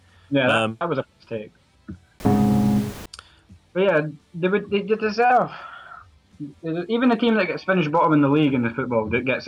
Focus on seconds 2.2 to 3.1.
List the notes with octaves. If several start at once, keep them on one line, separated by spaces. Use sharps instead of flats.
C2 G#2 C#3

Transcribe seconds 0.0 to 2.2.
Yeah, that, Um, that was a mistake.